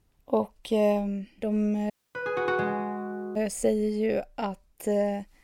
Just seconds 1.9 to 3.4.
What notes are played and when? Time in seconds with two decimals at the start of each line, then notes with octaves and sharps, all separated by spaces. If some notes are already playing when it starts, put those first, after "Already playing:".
2.15 B4
2.26 G#4
2.37 F#4
2.48 F#4
2.59 G#3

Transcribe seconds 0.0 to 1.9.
Och eh, de